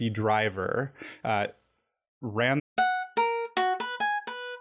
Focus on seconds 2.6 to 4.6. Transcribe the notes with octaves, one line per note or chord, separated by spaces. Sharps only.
F#5
A#4
F#4
B4
G#5
B4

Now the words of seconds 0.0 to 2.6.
the driver uh, ran